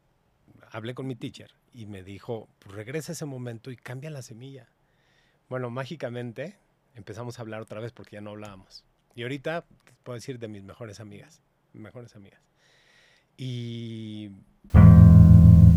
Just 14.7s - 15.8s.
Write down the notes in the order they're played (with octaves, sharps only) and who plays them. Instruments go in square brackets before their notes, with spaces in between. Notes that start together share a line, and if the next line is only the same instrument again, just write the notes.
[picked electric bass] D1 E2 G#2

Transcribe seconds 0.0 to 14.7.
hablé con mi teacher y me dijo, pues regresa ese momento y cambia la semilla. Bueno, mágicamente empezamos a hablar otra vez porque ya no hablábamos. Y ahorita puedo decir de mis mejores amigas, mejores amigas. Y